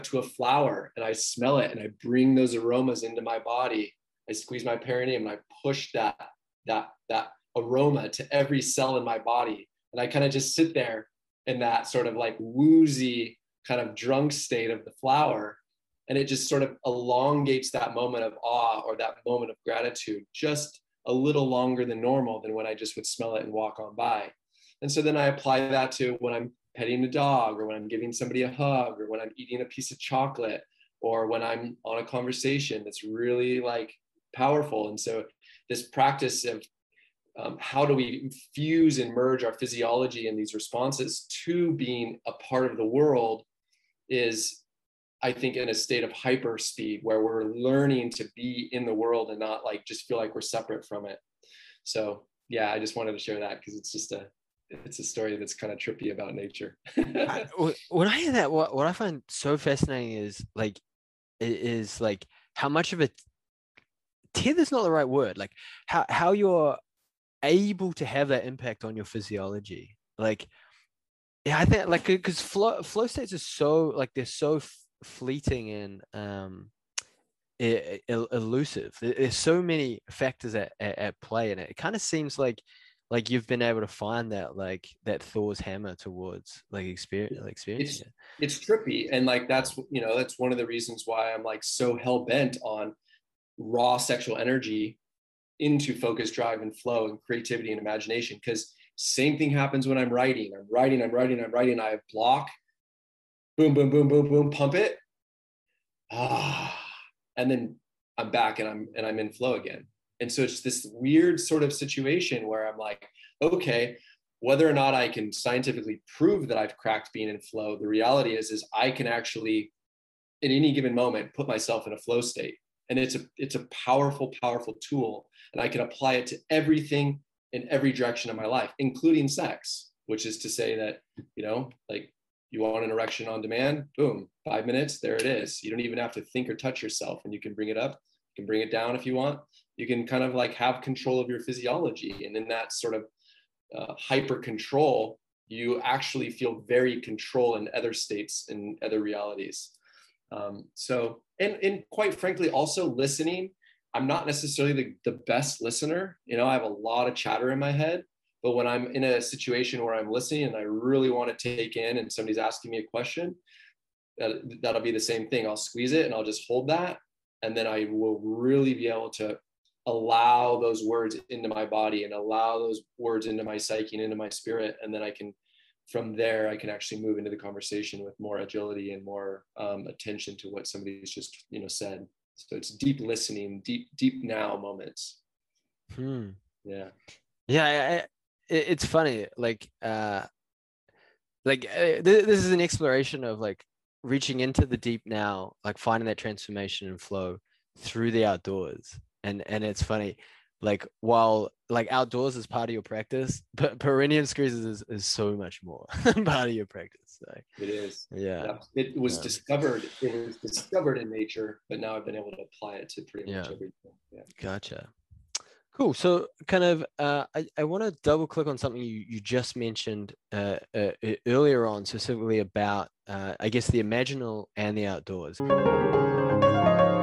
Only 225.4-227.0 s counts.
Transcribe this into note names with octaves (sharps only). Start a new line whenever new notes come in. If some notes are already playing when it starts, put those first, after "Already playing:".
Already playing: C#3 G#4
G3 C#5
C5
D#2 A#4
G#4
D#2 G4
C#3 G#4
C#3 C5
G#2 C5
G#2 C#5
F5
F3 D#5
C#5